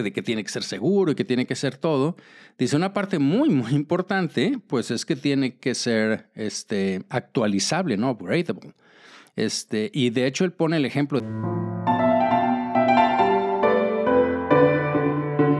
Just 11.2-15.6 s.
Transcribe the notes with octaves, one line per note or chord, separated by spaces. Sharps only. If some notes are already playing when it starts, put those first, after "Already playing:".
Already playing: A2
F3
B2 F5 A5
E5
F5
G5
B2 F5 A5
B2 E5 G5
G5
F5 A5
G3 F5 A5
A3 B4 D5
F2 B4
D3 B4 D5
D3
D3